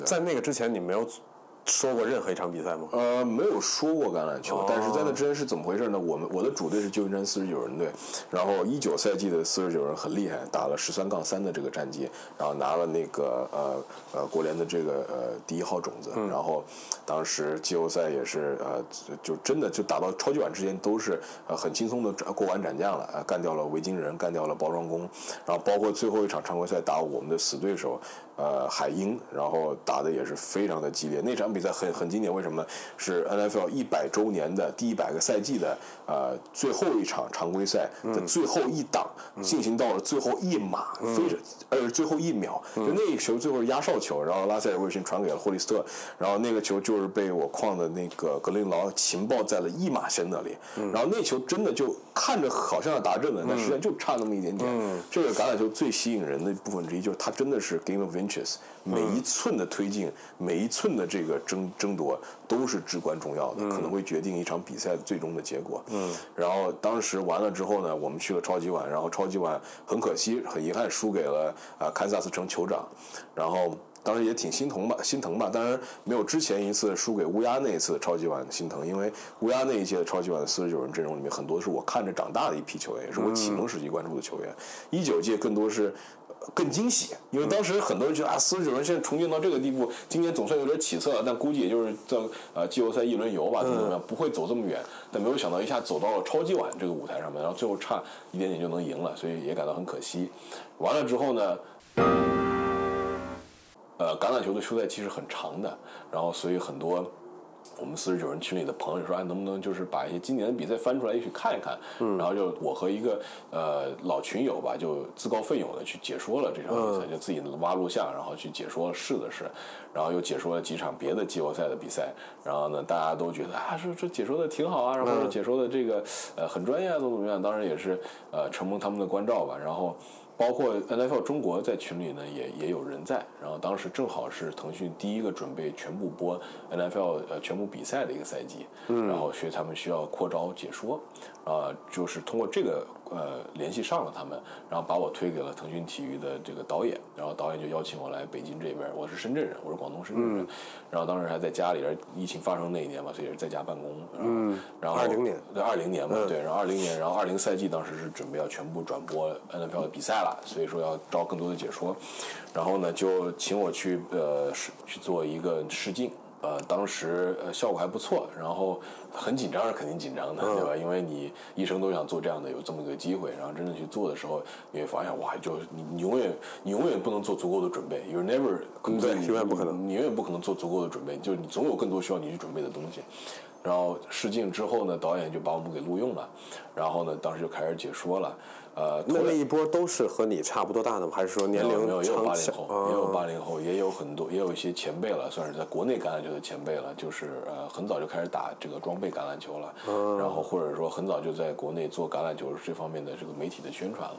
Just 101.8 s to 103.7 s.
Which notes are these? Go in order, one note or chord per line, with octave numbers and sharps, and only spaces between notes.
B1 F2 A2 A#3 G4 D#6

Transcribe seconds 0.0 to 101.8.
在那个之前，你没有。说过任何一场比赛吗？呃，没有说过橄榄球，但是在那之前是怎么回事呢？我们我的主队是旧金山四十九人队，然后一九赛季的四十九人很厉害，打了十三杠三的这个战绩，然后拿了那个呃呃国联的这个呃第一号种子，然后当时季后赛也是呃就真的就打到超级碗之前都是呃很轻松的过完斩将了，呃干掉了维京人，干掉了包装工，然后包括最后一场常规赛打我们的死对手。呃，海鹰，然后打的也是非常的激烈。那场比赛很很经典，为什么呢？是 NFL 一百周年的第一百个赛季的呃最后一场常规赛的最后一档，进行到了最后一码，非常呃最后一秒，就那一球最后压哨球，然后拉塞尔·威逊传给了霍利斯特，然后那个球就是被我框的那个格林劳情报在了一码线那里，然后那球真的就看着好像要打正了，但实际上就差那么一点点。这个橄榄球最吸引人的部分之一就是它真的是 Game of 每一寸的推进，每一寸的这个争争夺都是至关重要的，可能会决定一场比赛的最终的结果。嗯，然后当时完了之后呢，我们去了超级碗，然后超级碗很可惜，很遗憾输给了啊堪萨斯城酋长，然后。当时也挺心疼吧，心疼吧。当然没有之前一次输给乌鸦那一次超级碗心疼，因为乌鸦那一届的超级碗的四十九人阵容里面，很多是我看着长大的一批球员，也是我启蒙时期关注的球员。一九届更多是更惊喜，因为当时很多人觉得啊，四十九人现在重建到这个地步，今年总算有点起色了，但估计也就是在呃季后赛一轮游吧，怎么怎么样，不会走这么远。但没有想到一下走到了超级碗这个舞台上面，然后最后差一点点就能赢了，所以也感到很可惜。完了之后呢？